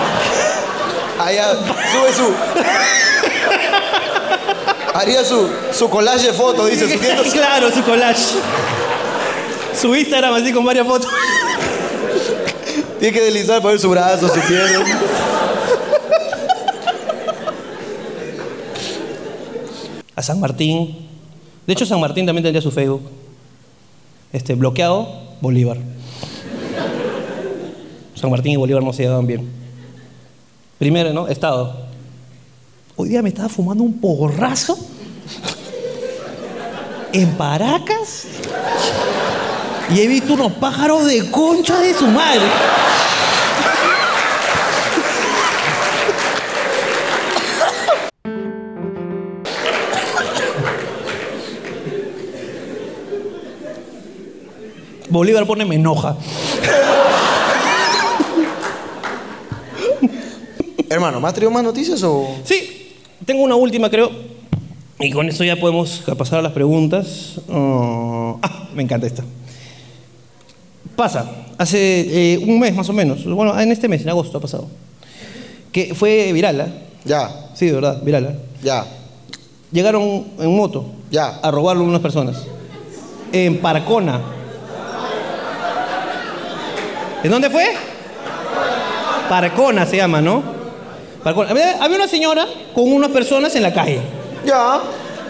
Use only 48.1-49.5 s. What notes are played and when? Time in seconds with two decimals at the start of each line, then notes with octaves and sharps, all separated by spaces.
48.25 A3
48.35 G3
48.46 A3
48.76 F3
48.82 G3
48.96 F3
49.11 G3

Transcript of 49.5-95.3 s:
Bolívar pone me enoja. Hermano, ¿más traído más noticias o...? Sí, tengo una última creo. Y con eso ya podemos pasar a las preguntas. Ah, me encanta esta. Pasa, hace eh, un mes más o menos, bueno, en este mes, en agosto ha pasado, que fue viral, ¿ah? Ya, Sí, de verdad, viral. ¿ah? ya, Llegaron en moto ya. a robarlo unas personas. En Parcona. ¿En dónde fue? Parcona se llama, ¿no? Parcona. Había había una señora con unas personas en la calle. Ya.